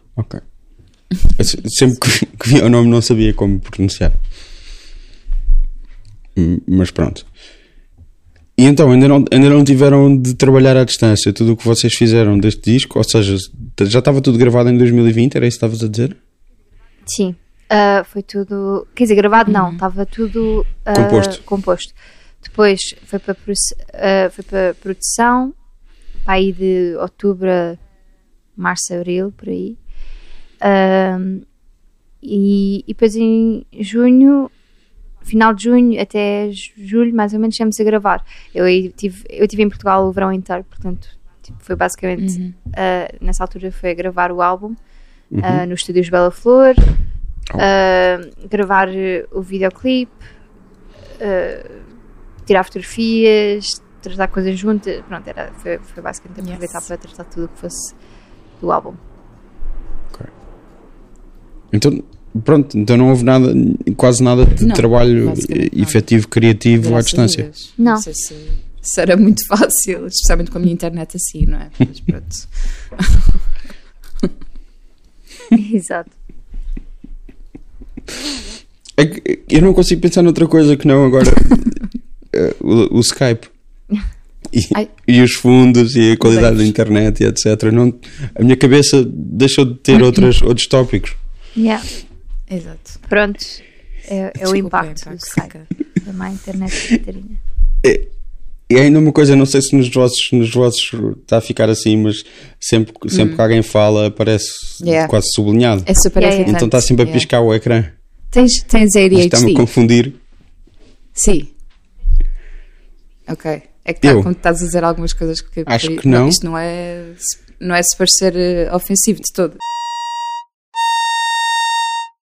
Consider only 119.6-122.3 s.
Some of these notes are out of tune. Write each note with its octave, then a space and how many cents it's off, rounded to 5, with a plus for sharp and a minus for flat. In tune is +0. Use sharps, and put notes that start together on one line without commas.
A#5 +20
A#5 -15